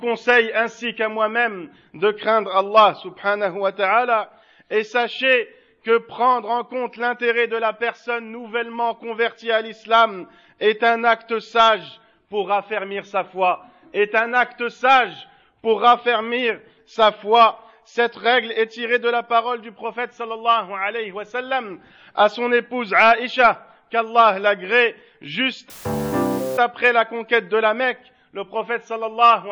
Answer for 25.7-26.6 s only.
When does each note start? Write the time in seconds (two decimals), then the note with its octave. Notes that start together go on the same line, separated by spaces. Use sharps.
25.85 D2 G2
26.12 C3 G3 D4 F4
26.40 C3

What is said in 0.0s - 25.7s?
conseille ainsi qu'à moi-même de craindre Allah subhanahu wa ta'ala et sachez que prendre en compte l'intérêt de la personne nouvellement convertie à l'islam est un acte sage pour raffermir sa foi, est un acte sage pour raffermir sa foi. Cette règle est tirée de la parole du prophète sallallahu alayhi wa à son épouse Aïcha, qu'Allah l'agrée juste